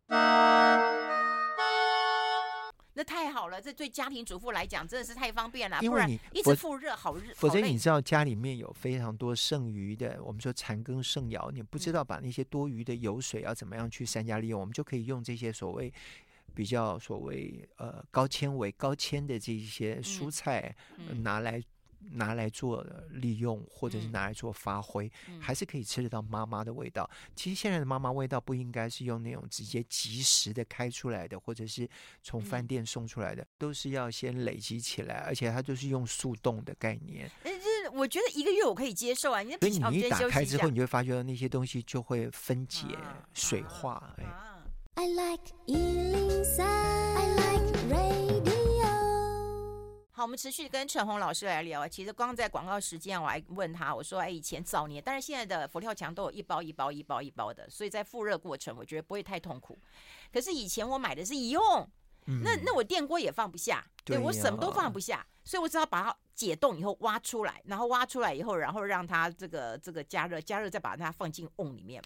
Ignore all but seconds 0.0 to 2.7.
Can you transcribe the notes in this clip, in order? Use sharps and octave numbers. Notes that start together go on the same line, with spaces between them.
A#3 D#4 E5 F#5
D#5
A4 F#5 C#6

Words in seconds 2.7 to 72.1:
那太好了，这对家庭主妇来讲真的是太方便了。因为你一直复热好热，否则你知道家里面有非常多剩余的，我们说残羹剩肴，你不知道把那些多余的油水要怎么样去善加利用，我们就可以用这些所谓比较所谓呃高纤维、高纤的这些蔬菜拿来。拿来做利用，或者是拿来做发挥，嗯、还是可以吃得到妈妈的味道。其实现在的妈妈味道不应该是用那种直接即时的开出来的，或者是从饭店送出来的，嗯、都是要先累积起来，而且它就是用速冻的概念。我觉得一个月我可以接受啊。所以你一打开之后，你就会发觉那些东西就会分解、啊、水化。哎。I like 好，我们持续跟陈红老师来聊。其实光在广告时间，我还问他，我说：“哎，以前早年，但是现在的佛跳墙都有一包一包一包一包的，所以在复热过程，我觉得不会太痛苦。可是以前我买的是一用，嗯、那那我电锅也放不下，对，对我什么都放不下，所以我只好把它。”解冻以后挖出来，然后挖出来以后，然后让它这个这个加热，加热再把它放进瓮里面。